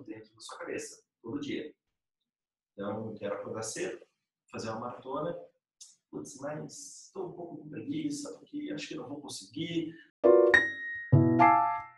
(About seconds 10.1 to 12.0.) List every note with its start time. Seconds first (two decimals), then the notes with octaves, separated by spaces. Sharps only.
10.24 F4 F#4 A#4 B4 D5
10.54 A#6
11.12 B2 E4
11.39 F5 G#5 A5 D6 E6 C7